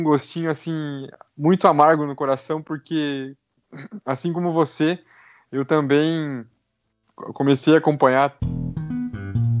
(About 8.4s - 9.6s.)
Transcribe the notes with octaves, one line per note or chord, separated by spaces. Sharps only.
E1
D#3
B3
G2
A#2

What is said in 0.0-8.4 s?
um gostinho, assim, muito amargo no coração, porque, assim como você, eu também comecei a acompanhar